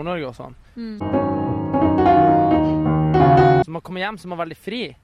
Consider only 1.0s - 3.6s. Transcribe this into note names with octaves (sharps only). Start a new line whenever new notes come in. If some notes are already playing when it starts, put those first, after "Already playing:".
Already playing: G#1 F#2 D#3 D#4
F#3 C#4
G#1
C#4
F#2 D#4
F#4
F4
D#3
D#4
D#2 D#4
D#2
F#4
C#3 F4
F#4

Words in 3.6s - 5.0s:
Så man kommer hjem så er veldig fri.